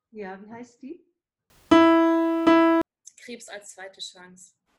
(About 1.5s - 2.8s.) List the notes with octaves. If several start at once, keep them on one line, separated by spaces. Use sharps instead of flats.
E4
E4